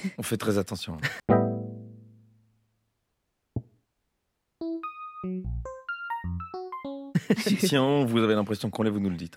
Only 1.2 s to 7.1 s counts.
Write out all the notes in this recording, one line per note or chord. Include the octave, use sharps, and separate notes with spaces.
A2 G3 B3 D#5 E5 G5
E4
D#6
F#3
A#1
C5
F6
A#5
F2
E6
F#4
C6
C#4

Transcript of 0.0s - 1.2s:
On fait très attention.